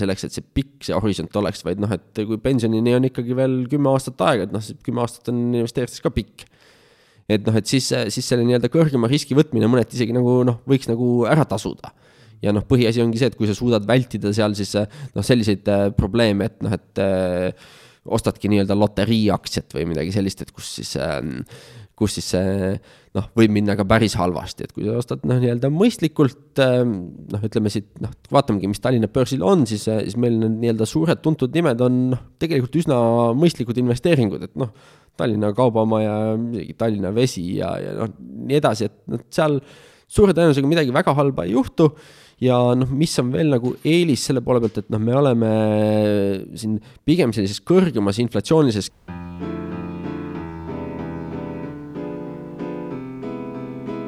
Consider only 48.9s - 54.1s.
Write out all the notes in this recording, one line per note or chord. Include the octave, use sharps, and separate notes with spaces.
F2
D3 F3 A3 E4
F2
D3 F3 A3 E4
E2
C3 G#3 B3 D4
E2
C3 G#3 B3 D4
D3
F3 B3 D4 G#4
D3
F3 B3 D4 G#4
C3
G#3 B3 E4
C3
G#3 B3 E4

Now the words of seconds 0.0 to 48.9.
selleks, et see pikk see horisont oleks, vaid noh, et kui pensionini on ikkagi veel kümme aastat aega, et noh, kümme aastat on investeerides ka pikk et noh, et siis, siis selle nii-öelda kõrgema riski võtmine mõneti isegi nagu noh, võiks nagu ära tasuda. ja noh, põhiasi ongi see, et kui sa suudad vältida seal siis noh, selliseid äh, probleeme, et noh, et äh, ostadki nii-öelda loteriiaktsiat või midagi sellist, et kus siis äh, kus siis see noh, võib minna ka päris halvasti, et kui sa ostad noh, nii-öelda mõistlikult noh, ütleme siit noh, vaatamegi, mis Tallinna börsil on, siis, siis meil need nii-öelda suured tuntud nimed on noh, tegelikult üsna mõistlikud investeeringud, et noh, Tallinna Kaubamaja, isegi Tallinna Vesi ja, ja noh, nii edasi, et noh, seal suure tõenäosusega midagi väga halba ei juhtu. ja noh, mis on veel nagu eelis selle poole pealt, et noh, me oleme siin pigem sellises kõrgemas inflatsioonilises